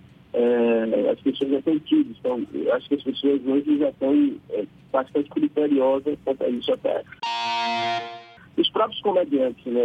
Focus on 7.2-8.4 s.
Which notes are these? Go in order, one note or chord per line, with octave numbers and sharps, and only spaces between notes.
F4 A#4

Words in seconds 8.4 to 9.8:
Os próprios comediantes, né?